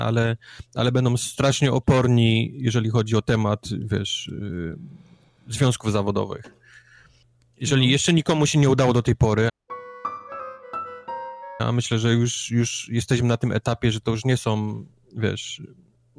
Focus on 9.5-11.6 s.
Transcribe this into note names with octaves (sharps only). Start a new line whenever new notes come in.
B4 C#6
D6
C#5 E6
C5 D#6
B4
E6
B4
C5 A#5
C#5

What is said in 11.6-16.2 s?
a myślę, że już, już jesteśmy na tym etapie, że to już nie są, wiesz,